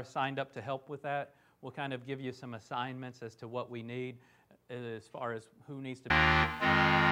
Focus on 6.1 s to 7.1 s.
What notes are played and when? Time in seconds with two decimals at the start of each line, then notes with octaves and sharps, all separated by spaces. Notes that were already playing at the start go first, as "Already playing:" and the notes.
Already playing: D#2 D#3 A#3 D4 F4
6.60 F2 D#3 G#3 C4 F4